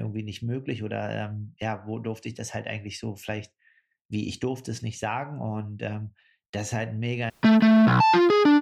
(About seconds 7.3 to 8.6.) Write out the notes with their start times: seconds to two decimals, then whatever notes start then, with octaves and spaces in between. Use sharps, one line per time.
7.45 A3
7.62 A3
7.87 B1
8.00 A5
8.13 F4
8.30 G#4
8.45 D4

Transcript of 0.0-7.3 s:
irgendwie nicht möglich oder ähm, ja, wo durfte ich das halt eigentlich so vielleicht, wie ich durfte es nicht sagen und ähm, das ist halt mega